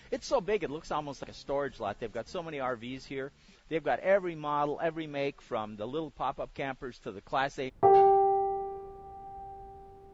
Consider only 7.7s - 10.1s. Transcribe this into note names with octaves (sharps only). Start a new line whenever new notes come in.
G4